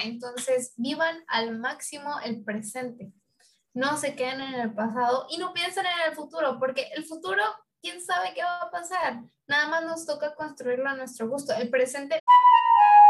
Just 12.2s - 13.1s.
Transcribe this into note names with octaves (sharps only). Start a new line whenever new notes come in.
B5
A#5
G#5